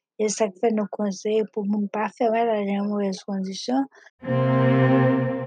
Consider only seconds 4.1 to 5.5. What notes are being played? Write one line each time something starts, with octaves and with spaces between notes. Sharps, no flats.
C3 A#3 C4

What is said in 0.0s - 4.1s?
E sak fe nou konseye pou moun pa fe wè la jan mwèz kondisyon,